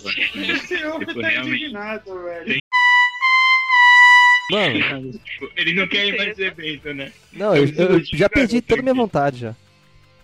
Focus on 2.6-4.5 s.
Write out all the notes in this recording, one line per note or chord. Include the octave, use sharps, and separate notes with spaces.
B5
C6
B5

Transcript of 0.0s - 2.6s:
O senhor Tipo, tá realmente. indignado, velho.